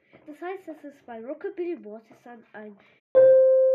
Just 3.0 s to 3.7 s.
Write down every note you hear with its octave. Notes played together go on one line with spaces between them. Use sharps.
C5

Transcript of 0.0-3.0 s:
Das heißt, dass es bei Rockabilly Mortis dann ein